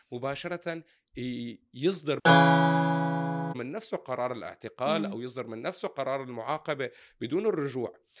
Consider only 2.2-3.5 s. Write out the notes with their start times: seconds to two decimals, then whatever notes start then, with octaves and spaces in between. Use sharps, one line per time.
2.25 C#3 E3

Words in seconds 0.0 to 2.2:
مباشرة يصدر